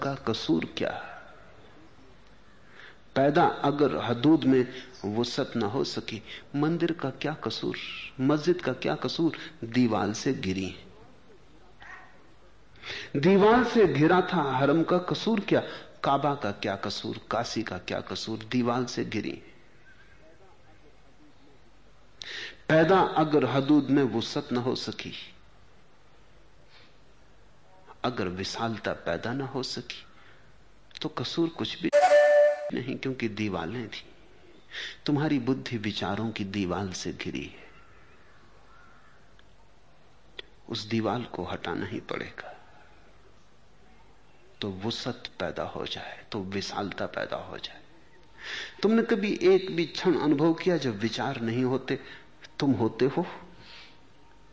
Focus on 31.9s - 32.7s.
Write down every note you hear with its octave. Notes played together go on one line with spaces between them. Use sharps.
D5
F#5
D5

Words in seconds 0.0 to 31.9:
का कसूर क्या? पैदा अगर हदूद में वसत न हो सकी, मंदिर का क्या कसूर, मस्जिद का क्या कसूर? दीवाल से गिरी दीवाल से घिरा था हरम का कसूर क्या? काबा का क्या कसूर, काशी का क्या कसूर? दीवाल से गिरी पैदा अगर हदूद में वसत न हो सकी, अगर विशालता पैदा ना हो सकी तो कसूर कुछ भी